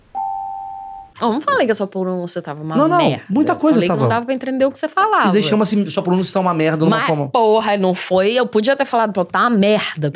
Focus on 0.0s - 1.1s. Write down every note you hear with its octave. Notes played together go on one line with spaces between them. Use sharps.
G5 A5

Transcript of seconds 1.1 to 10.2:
Eu não falei que a sua pronúncia tava uma Não, não, merda. muita coisa falei tava- que não dava pra entender o que você falava. Mas aí chama assim, sua pronúncia está uma merda numa Mas, forma. porra, não foi. Eu podia ter falado, pô, tá uma merda.